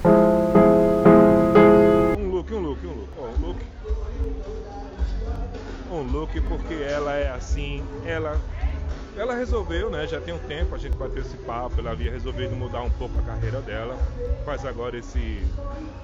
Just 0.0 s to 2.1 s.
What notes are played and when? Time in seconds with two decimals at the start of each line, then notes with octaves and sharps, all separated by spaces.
0.05 F3 G#3 E4 G#4
0.55 F3 G#3 E4 G#4
1.05 F3 G#3 E4 G#4
1.55 F3 G#3 E4 G#4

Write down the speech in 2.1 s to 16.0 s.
Um look, um look, um look. Um look. Um look porque ela é assim, ela ela resolveu, né? Já tem um tempo, a gente bateu esse papo, ela havia resolvido mudar um pouco a carreira dela. Faz agora esse.